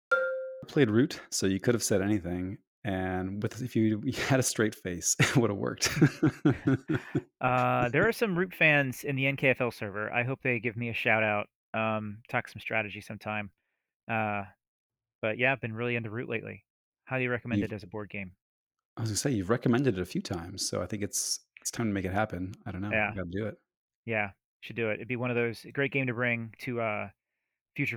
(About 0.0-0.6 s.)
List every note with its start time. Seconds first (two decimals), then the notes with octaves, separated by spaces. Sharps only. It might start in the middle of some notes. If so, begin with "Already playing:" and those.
0.11 C5 F6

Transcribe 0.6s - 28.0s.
played Root, so you could have said anything, and with if you, you had a straight face, it would have worked. Uh, there are some Root fans in the NKFL server. I hope they give me a shout out. Um, talk some strategy sometime. Uh, but yeah, I've been really into Root lately. Highly recommend You've- it as a board game. I was gonna say you've recommended it a few times, so I think it's it's time to make it happen. I don't know. Yeah. Got to do it. Yeah, should do it. It'd be one of those great game to bring to uh, future